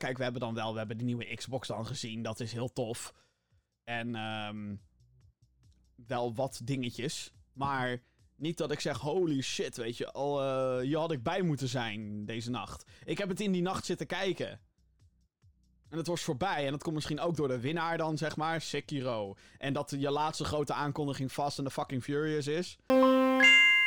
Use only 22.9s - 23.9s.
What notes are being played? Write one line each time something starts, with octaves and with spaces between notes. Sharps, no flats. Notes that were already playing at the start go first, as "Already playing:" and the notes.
Already playing: C4
C6
G#6 C7 F7